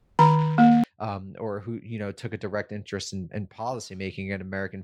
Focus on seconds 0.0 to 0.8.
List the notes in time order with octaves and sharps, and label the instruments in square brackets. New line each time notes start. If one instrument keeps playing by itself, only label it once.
[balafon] D#3 A#5
A#3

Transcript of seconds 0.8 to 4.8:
um, or who you know took a direct interest in, in policy making and American